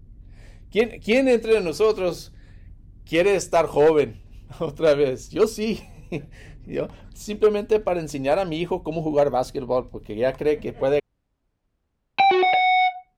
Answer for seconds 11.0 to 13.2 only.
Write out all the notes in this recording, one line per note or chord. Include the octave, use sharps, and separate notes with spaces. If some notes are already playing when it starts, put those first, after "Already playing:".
G5
F#4
F#5
F#5